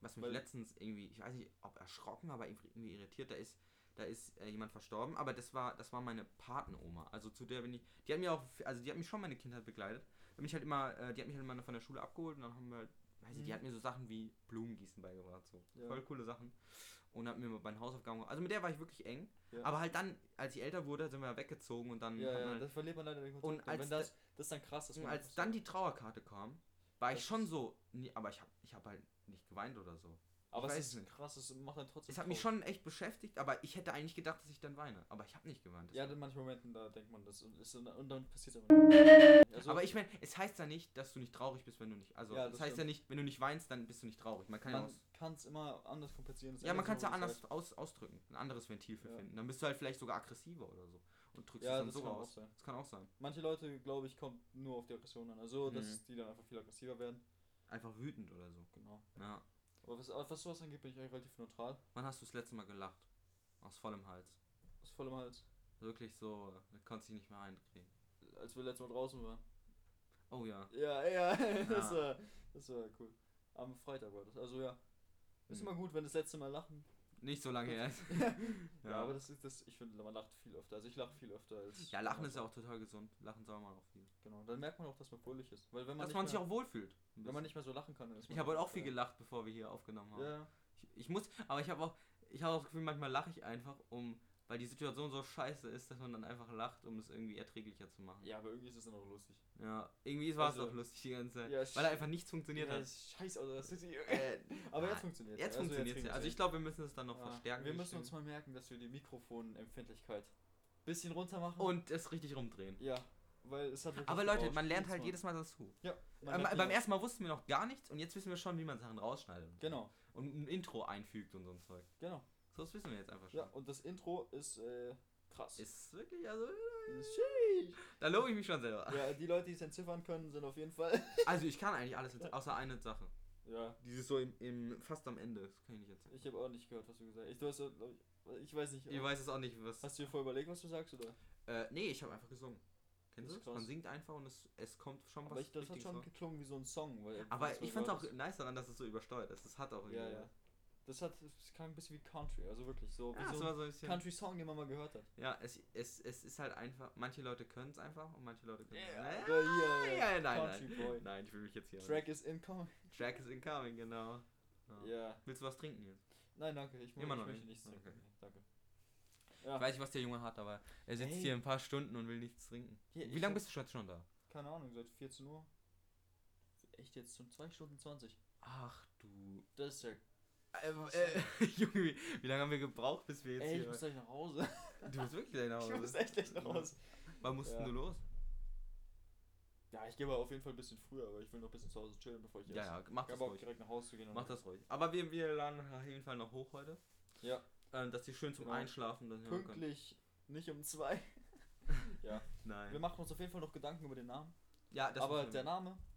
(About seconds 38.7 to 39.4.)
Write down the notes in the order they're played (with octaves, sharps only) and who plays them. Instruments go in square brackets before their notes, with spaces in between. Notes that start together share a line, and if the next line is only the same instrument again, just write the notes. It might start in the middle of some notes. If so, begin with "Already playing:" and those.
Already playing: [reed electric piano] D4 D#4
[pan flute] D5
D#5
D5